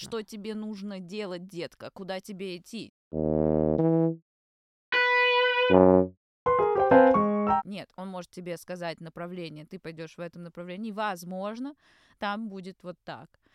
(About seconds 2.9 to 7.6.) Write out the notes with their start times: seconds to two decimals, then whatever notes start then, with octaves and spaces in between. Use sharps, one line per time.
3.13 D#2
3.78 E3
4.94 B4
5.70 F#2
6.46 B4 C6
6.59 G#4 A#4
6.75 G4 C5 G5
6.91 C4 B4 C5 F5 G#5 A5
7.14 G#3 C#6
7.47 G5 A#5 E6